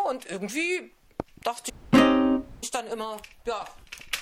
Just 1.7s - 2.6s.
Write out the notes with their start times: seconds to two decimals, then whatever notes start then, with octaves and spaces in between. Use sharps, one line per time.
1.94 C4 C#4 D#4 G4 D#5